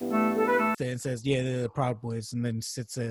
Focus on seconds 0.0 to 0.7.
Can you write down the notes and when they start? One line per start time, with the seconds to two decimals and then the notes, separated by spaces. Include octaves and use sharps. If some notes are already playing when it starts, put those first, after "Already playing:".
Already playing: G2 E3 B3
0.10 A3 A4
0.36 A4
0.47 B4
0.58 A3 A4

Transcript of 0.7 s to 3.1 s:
there and says, "Yeah, they're the Proud Boys," and then sits there